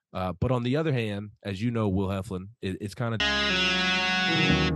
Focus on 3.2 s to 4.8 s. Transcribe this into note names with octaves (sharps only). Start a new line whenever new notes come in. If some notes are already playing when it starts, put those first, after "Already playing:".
Already playing: C#2 C#3 G#3
F#3
E3
D#3
C#3
D#2 D#3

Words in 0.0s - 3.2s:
Uh, but on the other hand as you know will heflin it, it's kind of